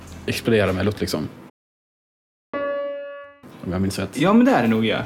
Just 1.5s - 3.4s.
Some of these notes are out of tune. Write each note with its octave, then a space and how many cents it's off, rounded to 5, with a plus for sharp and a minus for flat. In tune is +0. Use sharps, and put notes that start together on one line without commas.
C#4 +40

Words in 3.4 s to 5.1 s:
Om jag minns rätt. Ja, men det är det nog ja.